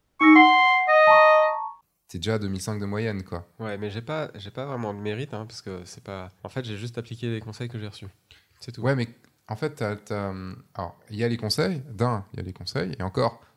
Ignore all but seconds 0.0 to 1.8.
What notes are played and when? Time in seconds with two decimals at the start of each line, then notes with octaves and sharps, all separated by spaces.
0.21 D#4 C#6 E6 A#6
0.35 F#5 C6
0.88 D#5
1.07 A5 A#5 C#6